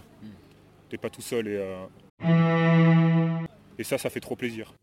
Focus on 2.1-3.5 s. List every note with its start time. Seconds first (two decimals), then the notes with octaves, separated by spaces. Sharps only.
2.22 E3